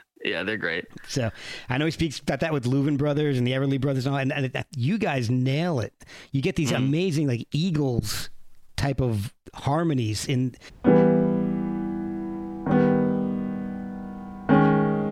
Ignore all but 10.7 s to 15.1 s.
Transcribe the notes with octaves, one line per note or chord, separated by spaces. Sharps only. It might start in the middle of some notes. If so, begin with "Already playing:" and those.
E3 G3 B3
D#3 G3 B3
D#3 G#3 C#4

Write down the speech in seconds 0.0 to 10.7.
Yeah, they're great. So I know he speaks about that with Louvin brothers and the Everly brothers and all, and, and that- you guys nail it. You get these Mhm. amazing like Eagles type of harmonies in,